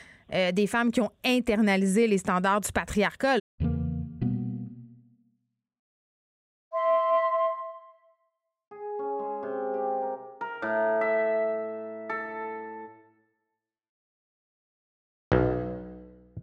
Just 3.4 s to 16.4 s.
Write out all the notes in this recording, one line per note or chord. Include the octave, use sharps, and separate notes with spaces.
E2 C#3 E3 A#3
B2 G3 A#3 B3
E5 C6
G#4
C#4
G#3
C3
G4
A#4
A#4
A2
E5
A4
B1